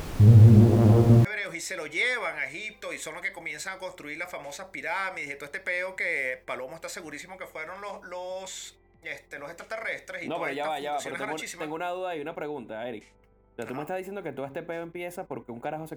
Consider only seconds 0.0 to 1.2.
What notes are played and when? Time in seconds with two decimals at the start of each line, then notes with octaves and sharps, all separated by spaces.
0.19 G#2
0.28 A#2
0.36 G#2
0.44 A#2
0.52 G#2
0.61 A#2
0.68 G#2
0.77 A#2
0.85 G#2
0.93 A#2
1.09 A#2